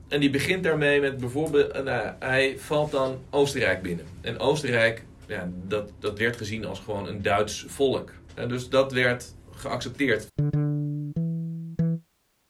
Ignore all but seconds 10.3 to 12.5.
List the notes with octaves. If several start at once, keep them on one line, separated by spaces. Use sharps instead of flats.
D3
D3
E3
E3